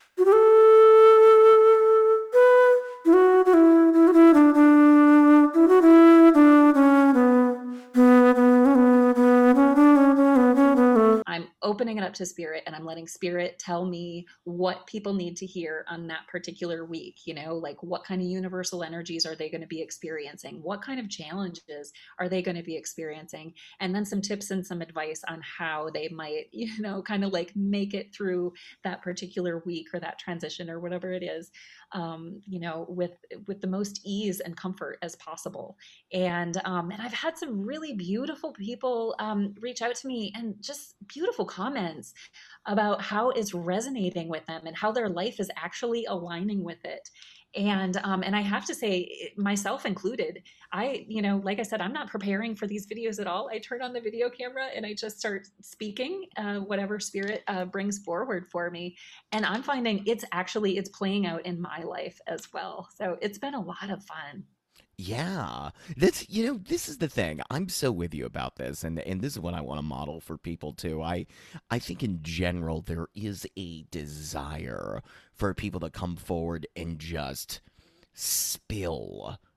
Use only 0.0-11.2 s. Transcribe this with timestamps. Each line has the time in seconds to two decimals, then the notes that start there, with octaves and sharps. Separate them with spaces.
0.18 F#4
0.25 G4
0.32 A4
2.34 B4
3.05 E4
3.13 F#4
3.46 F#4
3.54 E4
3.93 E4
4.08 F#4
4.13 E4
4.34 D4
4.55 D4
5.54 E4
5.68 F#4
5.82 E4
6.34 D4
6.75 C#4
7.15 B3
7.95 B3
8.36 B3
8.66 C#4
8.75 B3
9.15 B3
9.55 C#4
9.76 D4
9.96 C#4
10.16 C#4
10.36 B3
10.56 C#4
10.76 B3
10.96 A3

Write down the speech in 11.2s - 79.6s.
I'm opening it up to spirit and i'm letting spirit tell me what people need to hear on that particular week you know like what kind of universal energies are they going to be experiencing? What kind kind of challenges are they going to be experiencing? And then some tips and some advice on how they might, you know, kind of like make it through that particular week or that transition or whatever it is, um, you know, with with the most ease and comfort as possible. And um, and I've had some really beautiful people um, reach out to me and just beautiful comments about how it's resonating with them and how their life is actually aligning with it and um, and I have to say, myself included, I you know, like I said, I'm not preparing for these videos at all. I turn on the video camera and I just start speaking uh, whatever spirit uh, brings forward for me, and I'm finding it's actually it's playing out in my life as well. So it's been a lot of fun. Yeah, that's you know this is the thing. I'm so with you about this, and and this is what I want to model for people too. I I think in general there is a desire for people to come forward and just spill